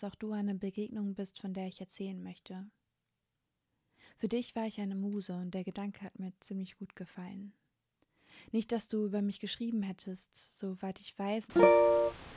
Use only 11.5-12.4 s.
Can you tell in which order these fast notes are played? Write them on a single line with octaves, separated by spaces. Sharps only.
F4 A#4 D5